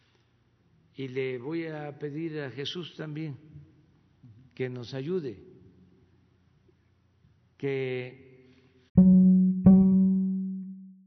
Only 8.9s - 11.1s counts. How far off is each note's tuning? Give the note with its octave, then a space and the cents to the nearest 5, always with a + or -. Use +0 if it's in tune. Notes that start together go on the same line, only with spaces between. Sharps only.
F#3 +5
F#3 +45